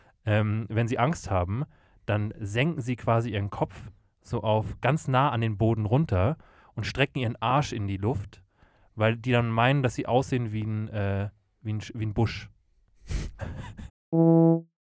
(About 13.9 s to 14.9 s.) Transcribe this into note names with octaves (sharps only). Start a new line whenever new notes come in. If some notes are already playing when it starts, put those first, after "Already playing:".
E3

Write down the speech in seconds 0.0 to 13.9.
ähm, wenn sie Angst haben, dann senken sie quasi ihren Kopf so auf ganz nah an den Boden runter und strecken ihren Arsch in die Luft, weil die dann meinen, dass sie aussehen wie ein, äh, wie ein, wie ein Busch.